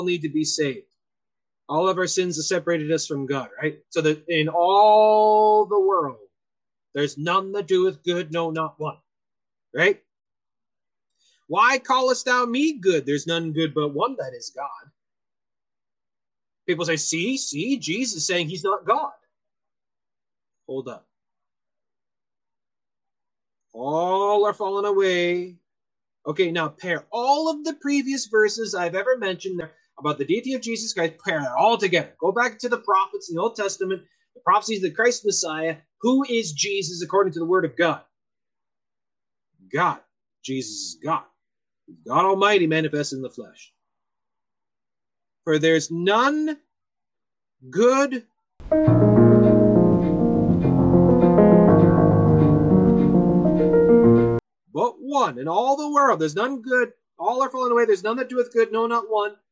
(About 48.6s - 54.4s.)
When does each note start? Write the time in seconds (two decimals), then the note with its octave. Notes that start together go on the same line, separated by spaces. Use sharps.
48.71 D#4
48.87 A#1
49.01 G#3
49.16 A#2
49.31 G#3
49.46 D#4
49.61 G#3
49.76 F3
49.90 F#2
50.04 D#3
50.19 A#3
50.34 G#1
50.49 F2
50.64 F1
50.79 F2
50.93 F3
51.09 B3
51.22 F3
51.38 G#3
51.52 F3
51.68 G#1
51.82 F3
51.97 G#1
52.11 G#1
52.26 D#2
52.41 D3
52.55 D#2
52.70 F#3
52.85 A#3
52.99 D3
53.14 F3
53.29 F3
53.45 D#4
53.59 A#4
53.73 A#4
53.89 A#3
54.04 A#2
54.18 A#3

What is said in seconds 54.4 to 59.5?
but one in all the world. There's none good. All are fallen away. There's none that doeth good. No, not one.